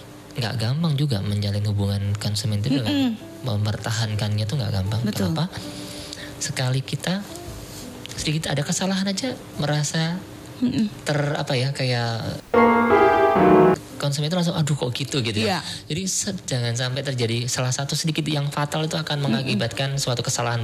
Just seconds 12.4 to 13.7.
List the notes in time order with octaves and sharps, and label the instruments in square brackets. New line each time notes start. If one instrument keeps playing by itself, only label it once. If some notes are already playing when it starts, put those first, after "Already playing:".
[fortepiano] A#3 [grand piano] A4 C#6 C7
[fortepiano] E4 [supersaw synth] G4 [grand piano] G#4
[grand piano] D#3 A3 [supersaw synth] E3 [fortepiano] F#3 F4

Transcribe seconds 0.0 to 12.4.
nggak gampang juga menjalin hubungan konsumen itu dengan mempertahankannya tuh nggak gampang Betul. kenapa sekali kita sedikit ada kesalahan aja merasa ter apa ya kayak